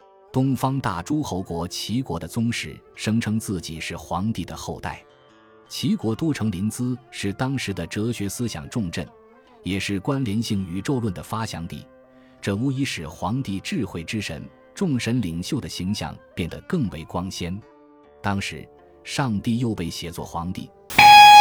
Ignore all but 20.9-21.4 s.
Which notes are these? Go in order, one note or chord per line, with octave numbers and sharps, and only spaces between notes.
G#5